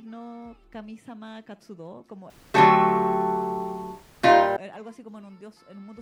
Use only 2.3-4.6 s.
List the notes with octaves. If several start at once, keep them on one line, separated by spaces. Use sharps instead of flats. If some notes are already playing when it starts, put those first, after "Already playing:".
D3 F#3 A3 G4 A4
A#2 G3 D#4 F4